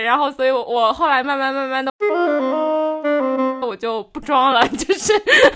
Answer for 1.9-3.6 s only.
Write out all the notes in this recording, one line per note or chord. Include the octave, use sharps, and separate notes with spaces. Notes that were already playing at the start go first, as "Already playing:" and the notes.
G#4
D#4
F4
D4
C4
D#4
D4
C4
C4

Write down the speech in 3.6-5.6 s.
我就不装了， 就是